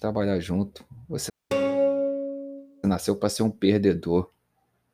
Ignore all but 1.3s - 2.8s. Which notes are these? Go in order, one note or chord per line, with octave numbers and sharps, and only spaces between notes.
C#4